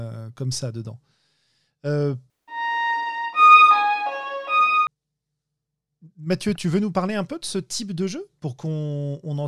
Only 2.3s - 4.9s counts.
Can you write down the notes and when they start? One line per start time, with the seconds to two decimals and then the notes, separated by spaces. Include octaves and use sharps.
2.52 A#5
3.35 D#6
3.73 G#5
4.08 C#5
4.49 D#6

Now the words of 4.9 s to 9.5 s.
Mathieu, tu veux nous parler un peu de ce type de jeu pour qu'on en